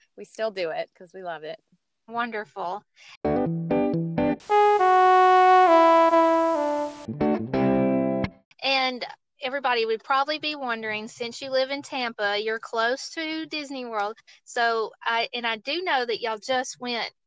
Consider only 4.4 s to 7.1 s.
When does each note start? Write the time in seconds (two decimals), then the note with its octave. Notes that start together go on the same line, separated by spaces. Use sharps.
4.50 G#4
4.79 F#4
5.68 E4
6.12 E4
6.56 D4